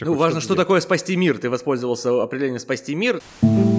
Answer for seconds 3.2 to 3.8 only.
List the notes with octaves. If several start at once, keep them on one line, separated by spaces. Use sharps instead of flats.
A2
G3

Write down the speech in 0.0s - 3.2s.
Ну важно, что делать. такое спасти мир. Ты воспользовался определением спасти мир.